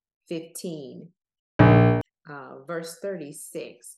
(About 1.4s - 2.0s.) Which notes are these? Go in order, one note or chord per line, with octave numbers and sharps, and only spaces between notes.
A#1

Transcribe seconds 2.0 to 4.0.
uh, verse 36.